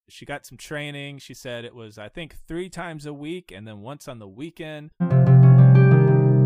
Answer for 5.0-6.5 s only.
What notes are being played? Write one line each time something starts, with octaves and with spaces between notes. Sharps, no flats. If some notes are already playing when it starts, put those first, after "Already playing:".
Already playing: F3 C4
C3
C3
C#4
G3
G4
D#3
C3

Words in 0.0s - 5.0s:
She got some training. She said it was, I think, three times a week, and then once on the weekend.